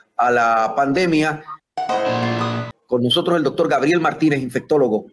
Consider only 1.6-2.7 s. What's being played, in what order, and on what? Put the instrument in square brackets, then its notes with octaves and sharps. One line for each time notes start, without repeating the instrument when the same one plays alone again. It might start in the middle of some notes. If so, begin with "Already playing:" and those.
[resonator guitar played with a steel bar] F#5
[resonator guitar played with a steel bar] A2 F#5 [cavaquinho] C5 D#5
[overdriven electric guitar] A#2 D4
[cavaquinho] F4
B4 D#6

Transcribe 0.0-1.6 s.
a la pandemia?